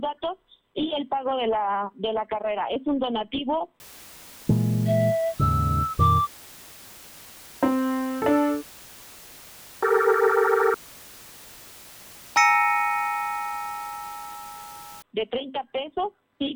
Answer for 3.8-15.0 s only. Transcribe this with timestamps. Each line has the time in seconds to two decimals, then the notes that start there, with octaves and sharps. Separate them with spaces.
4.49 A#2 E3 G#3
4.86 E5
5.39 D#2 G#2 C#3 E6
5.99 F2 A#2 D#3 D6
7.63 C4
8.22 D4 A4
9.82 G4 A4 A#4
12.36 G#5 A#5 E6 A#6 C#7 D#7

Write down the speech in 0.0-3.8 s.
datos y el pago de la, de la carrera. Es un donativo